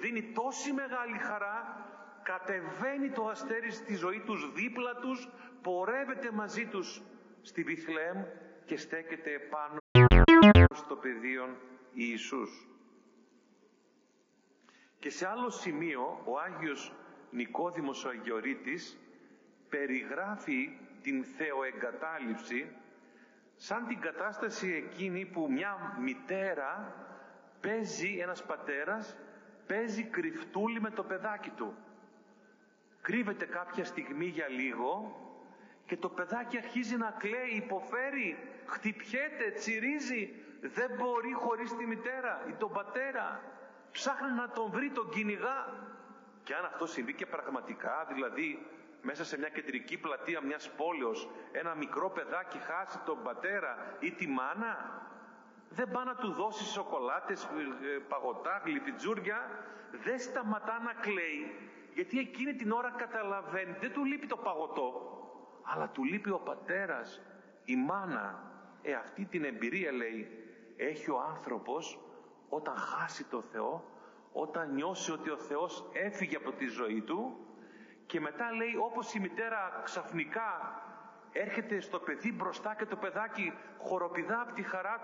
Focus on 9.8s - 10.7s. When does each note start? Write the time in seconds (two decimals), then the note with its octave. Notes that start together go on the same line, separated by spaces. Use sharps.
9.95 B2
10.11 F1
10.28 E4
10.42 G#3
10.55 F2